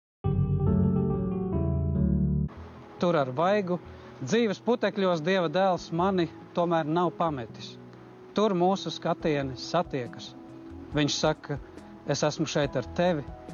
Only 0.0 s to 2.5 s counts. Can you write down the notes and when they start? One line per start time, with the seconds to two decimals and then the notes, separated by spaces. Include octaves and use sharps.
0.24 G1 F#2 C#3 G4
0.60 G4
0.67 C#2 C#3 F#3 A3 A4
0.84 A4
0.96 G4
1.09 A1 A2 F#3 G4
1.31 F#4
1.53 E2 C#3 G3 E4
1.95 D2 D3 F#3 A3